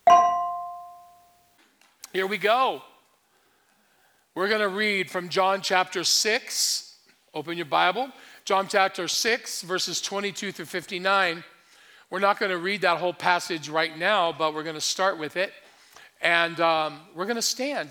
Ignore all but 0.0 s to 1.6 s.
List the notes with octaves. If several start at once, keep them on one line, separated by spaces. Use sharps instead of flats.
F5 C6